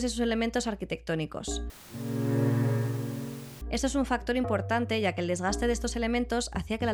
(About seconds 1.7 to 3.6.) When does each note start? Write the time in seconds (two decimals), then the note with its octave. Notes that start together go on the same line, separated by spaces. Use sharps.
1.90 A#2 C#3